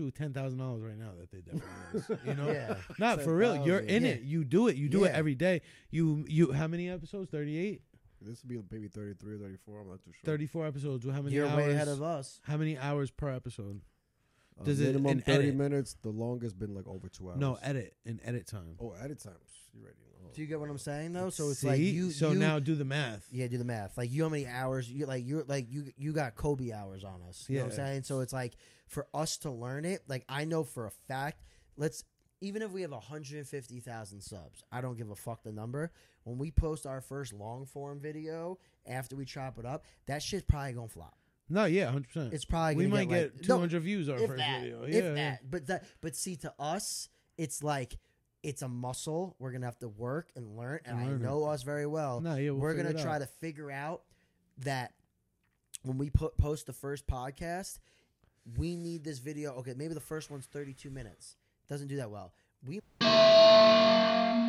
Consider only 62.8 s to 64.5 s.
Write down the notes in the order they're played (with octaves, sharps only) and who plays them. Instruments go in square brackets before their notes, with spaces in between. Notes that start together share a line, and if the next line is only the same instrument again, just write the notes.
[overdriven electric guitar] A#3 E5